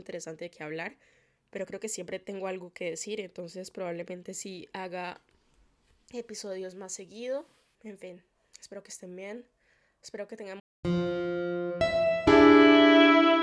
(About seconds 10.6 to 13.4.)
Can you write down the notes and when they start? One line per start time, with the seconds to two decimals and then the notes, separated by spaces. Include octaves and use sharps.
10.85 F3
11.81 E5
12.27 D4 E4 G4 G#4